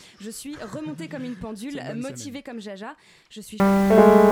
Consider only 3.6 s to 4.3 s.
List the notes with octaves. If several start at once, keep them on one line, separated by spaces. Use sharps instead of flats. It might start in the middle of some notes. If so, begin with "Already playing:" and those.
Already playing: G3
A3
G#3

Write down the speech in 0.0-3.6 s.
Je suis remontée comme une pendule, motivée comme Jaja. Je suis